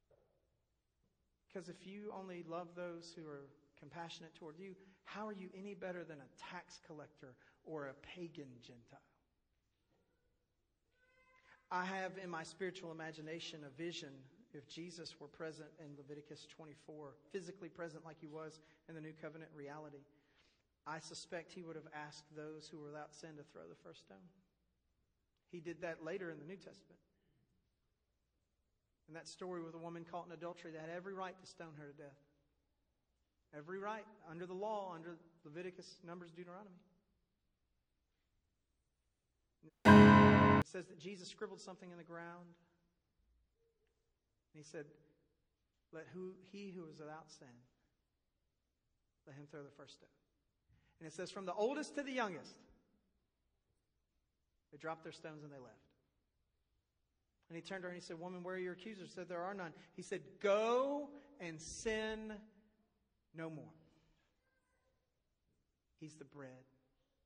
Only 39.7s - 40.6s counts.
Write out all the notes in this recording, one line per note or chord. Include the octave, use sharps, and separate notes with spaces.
F#1 G#2 B5 G6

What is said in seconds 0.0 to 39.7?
Because if you only love those who are compassionate toward you, how are you any better than a tax collector or a pagan Gentile? I have in my spiritual imagination a vision if Jesus were present in Leviticus 24, physically present like he was in the new covenant reality. I suspect he would have asked those who were without sin to throw the first stone. He did that later in the New Testament. And that story with a woman caught in adultery that had every right to stone her to death. Every right under the law, under Leviticus, Numbers, Deuteronomy. And